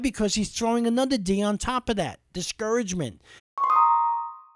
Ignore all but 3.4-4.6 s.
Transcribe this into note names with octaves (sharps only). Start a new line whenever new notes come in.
C#6
C6
D#6
A#5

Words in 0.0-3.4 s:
Because he's throwing another D on top of that discouragement.